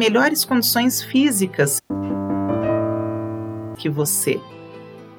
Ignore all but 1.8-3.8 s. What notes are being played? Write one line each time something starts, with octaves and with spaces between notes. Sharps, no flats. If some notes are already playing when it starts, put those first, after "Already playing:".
G2
G2
G2
A2 D5
A2 D#5
D#5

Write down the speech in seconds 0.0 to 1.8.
melhores condições físicas